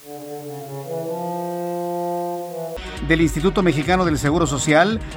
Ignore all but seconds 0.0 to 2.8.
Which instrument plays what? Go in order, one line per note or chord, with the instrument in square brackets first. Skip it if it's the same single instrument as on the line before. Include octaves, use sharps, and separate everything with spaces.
[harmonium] D3
C#3
D3
C#3
A#2
C#3
E3
F3
E3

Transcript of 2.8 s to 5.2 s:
del Instituto Mexicano del Seguro Social